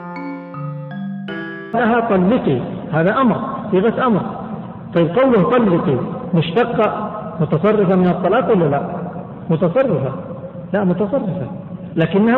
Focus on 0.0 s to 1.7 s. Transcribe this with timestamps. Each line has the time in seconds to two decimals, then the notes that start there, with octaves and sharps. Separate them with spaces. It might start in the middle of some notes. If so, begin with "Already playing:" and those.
Already playing: F3 G4
0.16 C#4
0.54 D3
0.91 G3
1.28 E3 G4